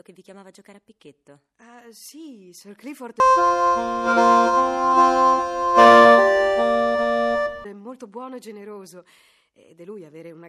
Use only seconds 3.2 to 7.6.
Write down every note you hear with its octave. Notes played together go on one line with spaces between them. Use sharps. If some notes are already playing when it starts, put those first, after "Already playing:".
Already playing: C5
F4
A#3
A#4
F4 C5
C4
F4
F4
A#3 D5
G4
A#3
A#3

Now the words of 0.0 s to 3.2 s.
che vi chiamava a giocare a picchetto. Ah, sì, Sir Clifford